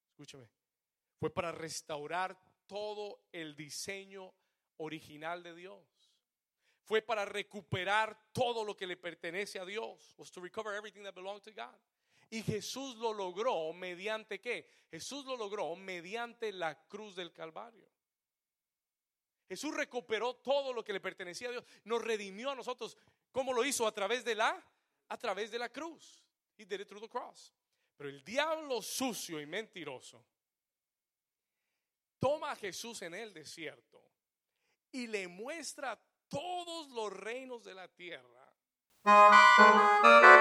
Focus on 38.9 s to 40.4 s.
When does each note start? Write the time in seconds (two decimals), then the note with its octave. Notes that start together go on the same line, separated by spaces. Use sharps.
39.06 G#3 G#4 D#5
39.32 B5 C6 D6 F#6
39.58 G#3 A3 B4 F#6
39.76 G#4
40.04 A#3 D5 D#6 E6
40.22 F#4 A4 B4 C5 D5 E5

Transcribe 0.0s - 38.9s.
Escúchame. Fue para restaurar todo el diseño original de Dios. Fue para recuperar todo lo que le pertenece a Dios. Was to recover everything that belonged to God. Y Jesús lo logró mediante qué? Jesús lo logró mediante la cruz del Calvario. Jesús recuperó todo lo que le pertenecía a Dios, nos redimió a nosotros. ¿Cómo lo hizo? A través de la a través de la cruz. He did it through the cross. Pero el diablo sucio y mentiroso toma a Jesús en el desierto y le muestra todos los reinos de la tierra,